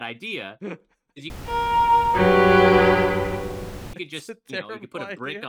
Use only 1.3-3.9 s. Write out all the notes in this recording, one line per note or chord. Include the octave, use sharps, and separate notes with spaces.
A#4
G2 F#3 G4 B4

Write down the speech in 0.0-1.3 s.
idea. 'cause you